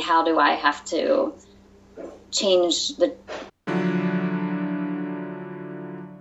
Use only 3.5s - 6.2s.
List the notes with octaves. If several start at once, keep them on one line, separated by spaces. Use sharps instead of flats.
D3 F3 F#3 D4 E4